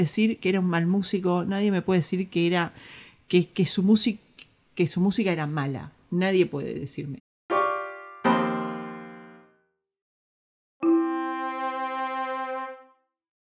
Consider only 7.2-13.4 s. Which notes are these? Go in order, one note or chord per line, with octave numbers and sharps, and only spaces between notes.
F4 G4 D5 C#6 D6
D#2 F3 C4 D#5 A5 B5
C4 E4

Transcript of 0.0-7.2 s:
decir que era un mal músico, nadie me puede decir que era que, que su música que su música era mala. Nadie puede decirme